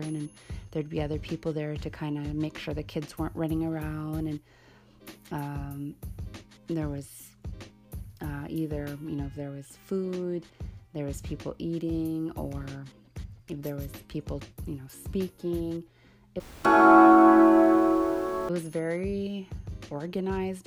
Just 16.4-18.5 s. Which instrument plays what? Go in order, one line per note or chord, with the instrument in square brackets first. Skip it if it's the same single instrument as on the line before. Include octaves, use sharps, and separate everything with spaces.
[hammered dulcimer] A3 C#4 F#4 [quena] E4